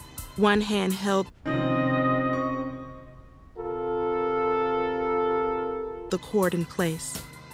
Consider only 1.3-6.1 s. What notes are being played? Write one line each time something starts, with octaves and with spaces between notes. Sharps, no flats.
C3 D#3 F3 C4 C#4 D#5
C#6
C3 F4 A4 A#4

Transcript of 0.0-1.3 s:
One hand held